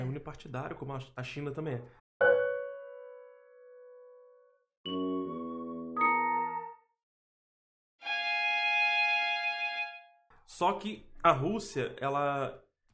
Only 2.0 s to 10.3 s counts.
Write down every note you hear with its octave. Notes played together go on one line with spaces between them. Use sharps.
B4 C#5 F#6
F#2 C#6 F#7
E2
A#4 A5 A#5 D#6 C#7
F5 G#5